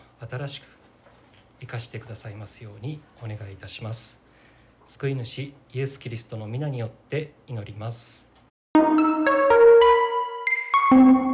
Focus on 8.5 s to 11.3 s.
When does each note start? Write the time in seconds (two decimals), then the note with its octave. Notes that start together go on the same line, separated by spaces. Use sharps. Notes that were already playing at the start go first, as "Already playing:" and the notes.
8.75 D#4
8.98 E6
9.27 C#5
9.50 A#4
9.81 B5
10.47 C7
10.74 C#6
10.91 C4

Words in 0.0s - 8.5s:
新しく生かしてくださいますようにお願いいたします。救い主イエス・キリストの皆によって祈ります。